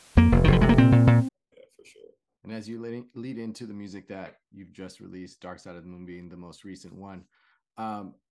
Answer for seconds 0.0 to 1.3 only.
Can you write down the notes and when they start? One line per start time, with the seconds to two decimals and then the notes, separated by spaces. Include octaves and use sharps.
0.17 F2 A#3
0.32 F1
0.44 D#3
0.48 F1 F3
0.61 C3 G#3
0.69 A#3
0.78 A#2 C4
0.92 A#2
1.07 A#2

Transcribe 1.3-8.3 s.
Yeah, for sure. And as you lead, lead into the music that you've just released, Dark Side of the Moon being the most recent one, um,